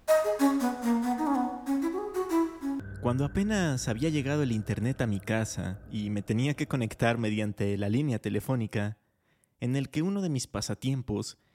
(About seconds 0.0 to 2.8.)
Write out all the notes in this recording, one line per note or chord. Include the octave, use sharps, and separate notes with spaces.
D#5
G#4
C#4
B3
A#3
B3
D#4
C#4
B3
C#4
E4
F#4
G#4
F#4
E4
C#4